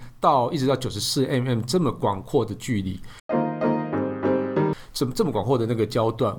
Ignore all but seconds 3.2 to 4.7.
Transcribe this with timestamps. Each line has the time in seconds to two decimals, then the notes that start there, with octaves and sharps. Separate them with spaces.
3.29 D#3 A#3 F4 C5 D#5
3.61 D#3 A#3 F4 C5 D#5
3.92 G#2 G3 C4
4.23 G#2 G3 C4
4.56 D#3 G3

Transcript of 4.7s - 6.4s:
这么这么广阔的那个焦段？